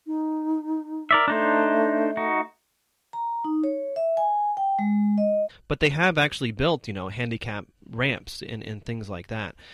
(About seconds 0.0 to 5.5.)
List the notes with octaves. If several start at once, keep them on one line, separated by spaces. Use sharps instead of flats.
D#4
A#4 D5 E5
A3 D4 D#4 C5
D#4 F#4
A#5
D#4
C#5
E5
G#5
G5
G#3
D#5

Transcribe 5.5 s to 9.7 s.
but they have actually built you know handicap ramps and, and things like that.